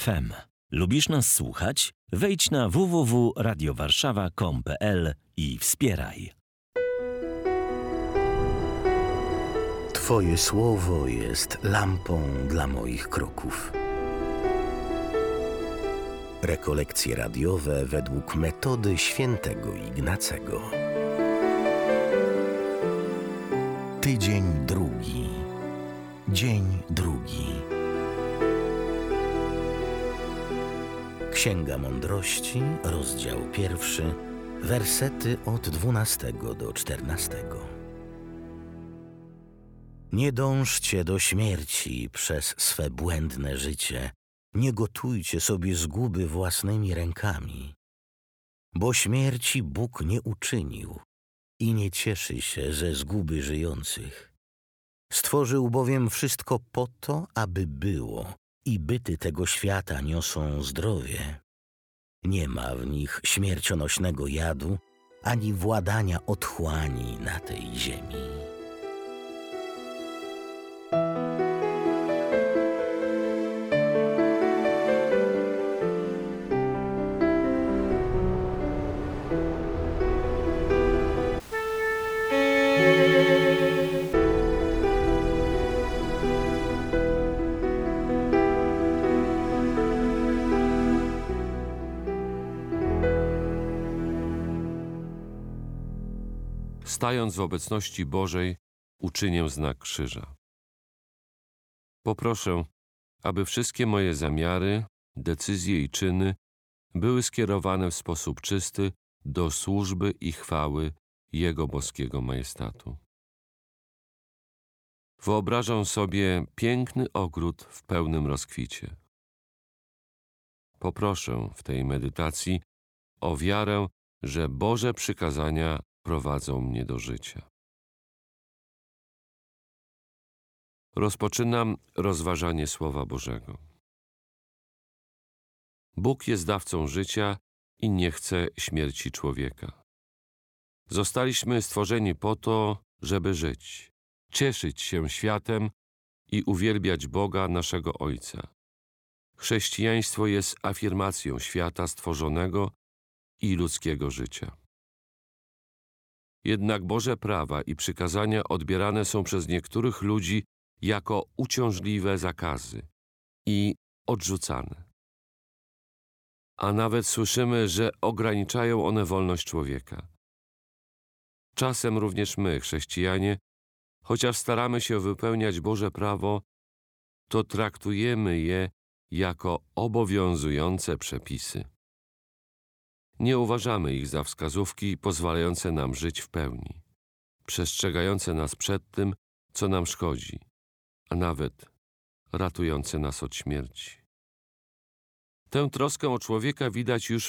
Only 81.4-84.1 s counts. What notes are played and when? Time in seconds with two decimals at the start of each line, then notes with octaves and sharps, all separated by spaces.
81.51 A4
82.30 C#4
82.76 D#3 E3 F#4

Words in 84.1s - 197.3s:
Stając w obecności Bożej, uczynię znak krzyża. Poproszę, aby wszystkie moje zamiary, decyzje i czyny były skierowane w sposób czysty do służby i chwały Jego boskiego majestatu. Wyobrażam sobie piękny ogród w pełnym rozkwicie. Poproszę w tej medytacji o wiarę, że Boże przykazania prowadzą mnie do życia. Rozpoczynam rozważanie Słowa Bożego. Bóg jest dawcą życia i nie chce śmierci człowieka. Zostaliśmy stworzeni po to, żeby żyć, cieszyć się światem i uwielbiać Boga, naszego Ojca. Chrześcijaństwo jest afirmacją świata stworzonego i ludzkiego życia. Jednak Boże prawa i przykazania odbierane są przez niektórych ludzi jako uciążliwe zakazy i odrzucane. A nawet słyszymy, że ograniczają one wolność człowieka. Czasem również my, chrześcijanie, chociaż staramy się wypełniać Boże prawo, to traktujemy je jako obowiązujące przepisy. Nie uważamy ich za wskazówki pozwalające nam żyć w pełni, przestrzegające nas przed tym, co nam szkodzi, a nawet ratujące nas od śmierci. Tę troskę o człowieka widać już